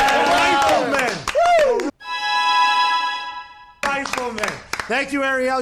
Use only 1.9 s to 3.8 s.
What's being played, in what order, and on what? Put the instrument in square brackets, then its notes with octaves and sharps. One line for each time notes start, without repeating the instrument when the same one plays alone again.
[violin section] G#5 B5 E6 G#6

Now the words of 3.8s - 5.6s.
A rifleman! Thank you, Ariel.